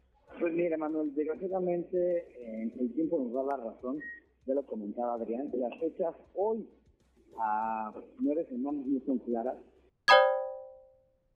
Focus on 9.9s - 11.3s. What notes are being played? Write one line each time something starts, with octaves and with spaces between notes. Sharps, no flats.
C5 D5 G5 B5 D#6 G#6